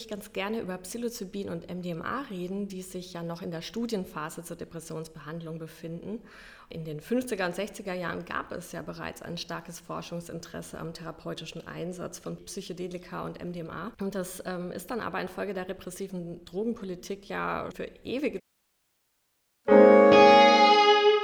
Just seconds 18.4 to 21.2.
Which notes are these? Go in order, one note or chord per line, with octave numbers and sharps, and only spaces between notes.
G#3 A#3 C4 D#4 C#5
G#4